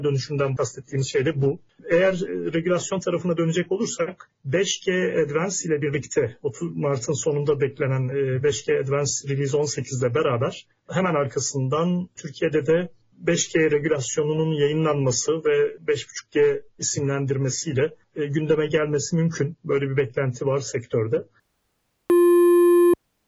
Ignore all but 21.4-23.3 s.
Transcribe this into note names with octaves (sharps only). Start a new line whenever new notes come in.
F4